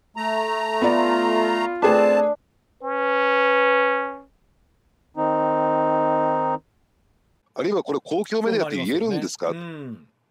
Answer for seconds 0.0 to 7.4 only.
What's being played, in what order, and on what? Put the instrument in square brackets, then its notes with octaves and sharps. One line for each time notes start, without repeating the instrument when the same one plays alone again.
[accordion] A3 A#5
[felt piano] B3 D5 [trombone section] F4
[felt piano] A3 G#4 B4 [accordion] C4 A5 [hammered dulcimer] D4
[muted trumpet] C#4 [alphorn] B4
[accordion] D#3 C4 D#4